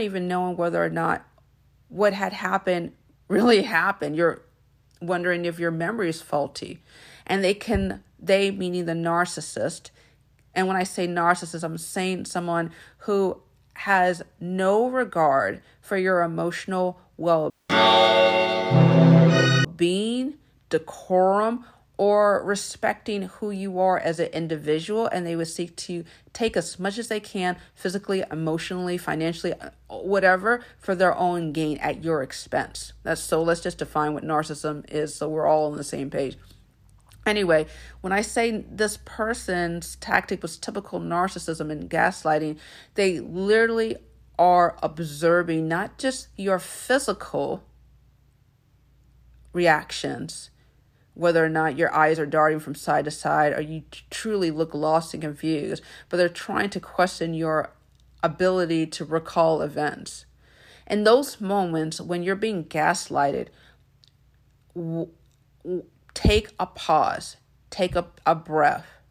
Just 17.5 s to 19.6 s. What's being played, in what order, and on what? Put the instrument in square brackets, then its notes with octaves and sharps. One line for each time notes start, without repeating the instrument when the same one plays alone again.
[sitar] F#2 A2 A#3
[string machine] C3 E3
D#6 F#6 A#6